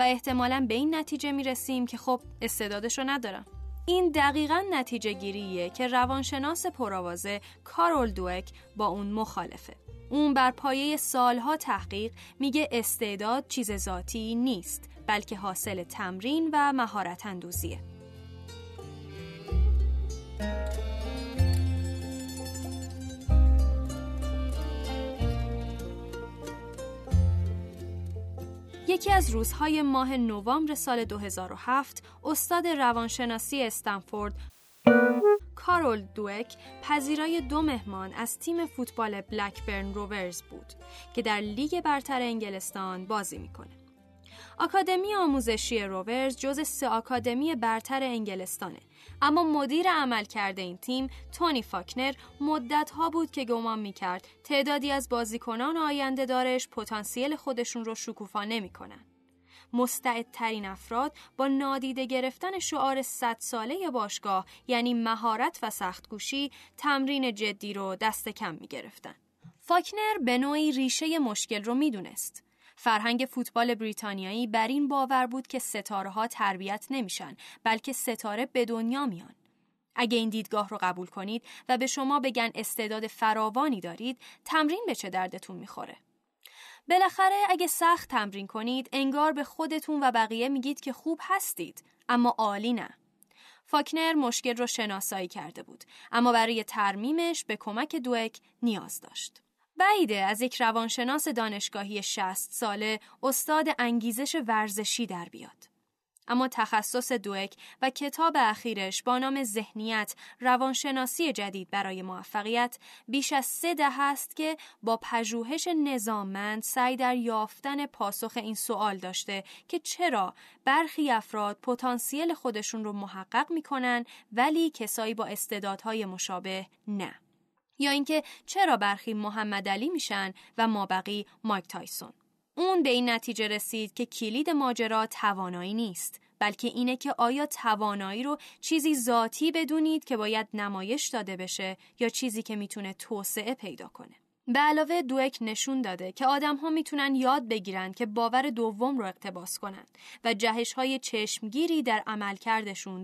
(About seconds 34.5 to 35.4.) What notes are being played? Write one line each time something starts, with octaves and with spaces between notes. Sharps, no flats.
A#3 B3 B4 D5
G#4